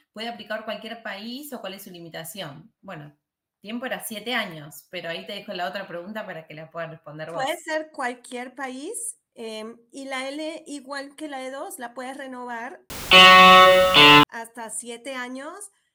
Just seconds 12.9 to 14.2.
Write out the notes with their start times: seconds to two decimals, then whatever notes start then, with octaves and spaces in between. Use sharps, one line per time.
13.13 F#3
13.96 D3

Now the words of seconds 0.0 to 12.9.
¿Puede aplicar cualquier país o cuál es su limitación? Bueno, tiempo era siete años, pero ahí te dejo la otra pregunta para que la puedas responder vos. Puede ser cualquier país em, y la L, igual que la E2, la puedes renovar